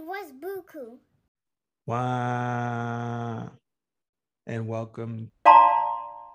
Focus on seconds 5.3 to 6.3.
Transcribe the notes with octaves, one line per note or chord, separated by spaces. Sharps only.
D5 F5 A5 A#5 C6